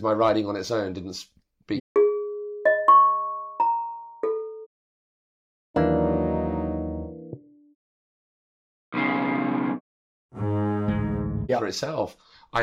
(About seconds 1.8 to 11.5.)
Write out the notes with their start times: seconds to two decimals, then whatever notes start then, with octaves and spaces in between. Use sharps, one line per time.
1.96 G#4
2.65 D#5
2.88 C#6
3.60 A#5
4.23 A4
5.76 D#2 E3 F#3 A#3 D4 D#4
8.94 B1 C#3
10.37 G#2
10.88 A1 D2 G#3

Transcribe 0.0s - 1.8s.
my riding on its own didn't speak